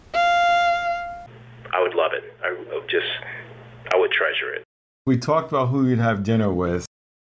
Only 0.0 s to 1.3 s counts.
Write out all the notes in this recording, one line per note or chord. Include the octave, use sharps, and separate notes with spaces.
F5